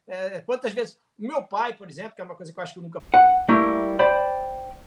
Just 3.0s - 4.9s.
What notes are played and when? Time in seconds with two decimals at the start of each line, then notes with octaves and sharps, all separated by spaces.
3.14 F#5
3.49 G3 A3 A#3 E4
3.99 C5 D5 G5 B5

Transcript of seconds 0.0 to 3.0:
É, quantas vezes. O meu pai, por exemplo, que é uma coisa que eu acho que eu nunca